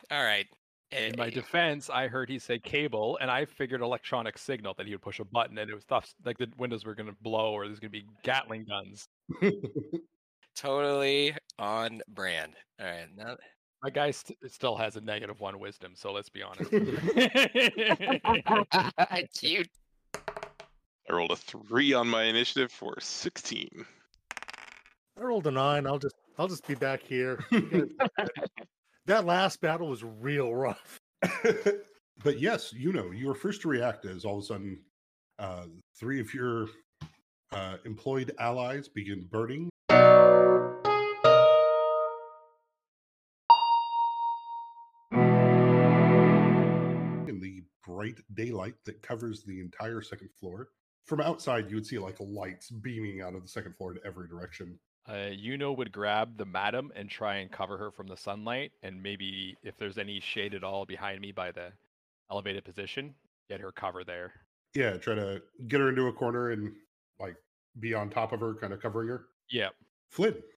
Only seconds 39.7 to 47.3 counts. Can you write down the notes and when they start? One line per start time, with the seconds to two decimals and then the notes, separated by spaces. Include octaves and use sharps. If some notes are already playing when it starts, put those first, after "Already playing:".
39.89 B2 F#3 D#4 D5
40.85 G#4
41.24 A#4 D#5
43.50 A#5
45.13 B2 E3 G#3 A3 D4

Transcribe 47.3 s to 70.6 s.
in the bright daylight that covers the entire second floor. From outside, you would see like lights beaming out of the second floor in every direction. uh, Yuno would grab the madam and try and cover her from the sunlight, and maybe if there's any shade at all behind me by the elevated position, get her cover there. Yeah, try to get her into a corner and like be on top of her, kind of covering her. Yeah. Flynn,